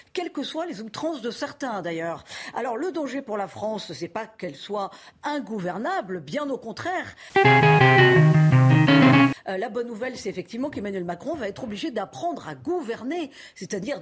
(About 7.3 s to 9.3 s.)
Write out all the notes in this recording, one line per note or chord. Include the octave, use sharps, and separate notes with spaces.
G4
C3 G#4
D#3 G#4
C3 G4
C3 F#4
D#3
D#3
C3
D#3
D#3 C#4
C3 C4
C#4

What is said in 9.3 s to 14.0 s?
Euh, la bonne nouvelle, c'est effectivement qu'Emmanuel Macron va être obligé d'apprendre à gouverner, c'est-à-dire